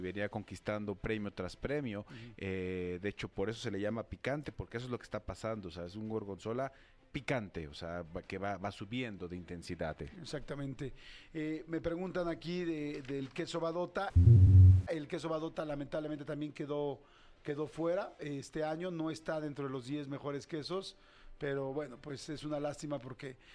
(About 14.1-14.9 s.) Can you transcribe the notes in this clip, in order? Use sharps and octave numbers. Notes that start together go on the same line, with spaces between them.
F2
A#2
F#2
F#2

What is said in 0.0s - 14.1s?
venía conquistando premio tras premio. Eh, de hecho, por eso se le llama picante, porque eso es lo que está pasando. O sea, es un gorgonzola picante, o sea, que va, va subiendo de intensidad. eh. Exactamente. Eh, me preguntan aquí de- del queso Badota.